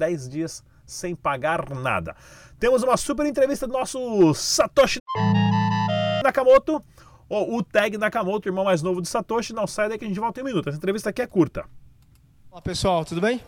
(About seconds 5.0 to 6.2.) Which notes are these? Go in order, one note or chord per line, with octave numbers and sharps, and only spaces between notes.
C6
A2 E3 G3 A5 B5
G#5 A#5
A5 B5
A5 B5
D#5 F5